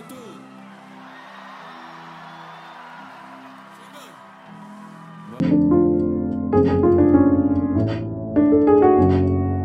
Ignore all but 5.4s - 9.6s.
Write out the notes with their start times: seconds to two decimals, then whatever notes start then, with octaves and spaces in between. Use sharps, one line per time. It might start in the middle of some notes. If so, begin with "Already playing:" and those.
Already playing: F1 F2 D3
5.51 D4
5.71 F4
6.53 F#1 G#4
6.55 F2 C#3
6.68 G#4
6.83 F4
6.98 D4
7.14 C#4
7.75 A1 A2
8.36 D4
8.52 A4
8.67 G#4
8.82 F#4
8.98 F#1 F#2 C#3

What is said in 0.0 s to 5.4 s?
er død. Hvor